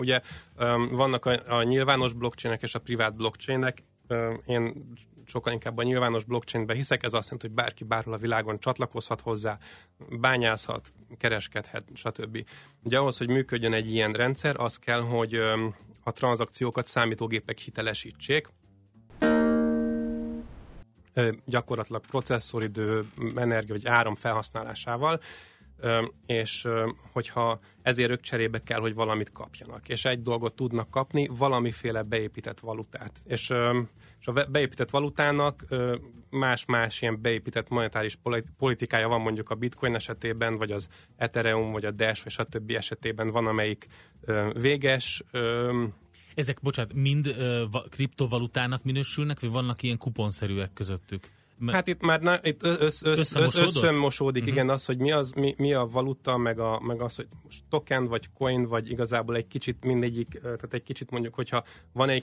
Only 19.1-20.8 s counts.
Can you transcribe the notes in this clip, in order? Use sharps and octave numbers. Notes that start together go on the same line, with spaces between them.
A#3 D#4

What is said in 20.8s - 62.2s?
gyakorlatilag processzoridő, energia vagy áram felhasználásával, és hogyha ezért ők cserébe kell, hogy valamit kapjanak. És egy dolgot tudnak kapni, valamiféle beépített valutát. És, és a beépített valutának más-más ilyen beépített monetáris polit- politikája van mondjuk a bitcoin esetében, vagy az Ethereum, vagy a Dash, vagy stb. esetében van, amelyik véges, Ezek, bocsánat, mind kriptovalutának minősülnek, vagy vannak ilyen kuponszerűek közöttük? Hát itt már na, itt össz, össz, össz, Összemosódott? összemosódik, Mhm. igen, az, hogy mi, az, mi, mi a valuta, meg, a, meg az, hogy most token, vagy coin, vagy igazából egy kicsit mindegyik, tehát egy kicsit mondjuk, hogyha van egy